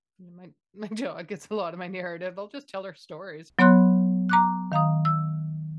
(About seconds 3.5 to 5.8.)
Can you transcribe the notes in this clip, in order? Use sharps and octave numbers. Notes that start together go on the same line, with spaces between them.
F#3 B3 C#5 B5 C6 F#6
A#5 D6 F#6
D#3 F5 A#5 D#6
E6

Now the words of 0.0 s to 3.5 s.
My my dog gets a lot of my narrative. I'll just tell her stories.